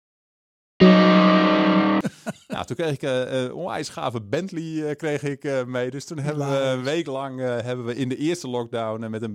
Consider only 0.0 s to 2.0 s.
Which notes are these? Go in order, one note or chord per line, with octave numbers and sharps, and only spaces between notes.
F#3 G3 D#4